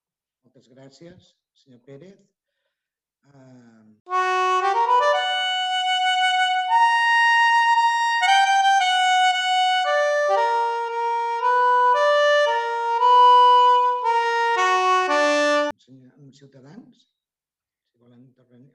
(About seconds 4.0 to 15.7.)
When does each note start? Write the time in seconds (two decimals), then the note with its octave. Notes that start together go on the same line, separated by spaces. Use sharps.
4.09 F#4
4.61 G4
4.74 A#4
4.87 B4
5.00 D5
5.13 F#5
6.71 A#5
7.75 A#5
8.22 F#5
8.27 G5
8.45 G5
8.62 G5
8.80 F#5
9.32 F#5
9.85 D5
10.30 G4
10.37 A#4
10.89 A#4
11.41 B4
11.94 D5
12.46 A#4
13.00 B4
14.04 A#4
14.57 F#4
15.08 D4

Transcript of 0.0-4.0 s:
Moltes gràcies, senyor Pérez. Uh,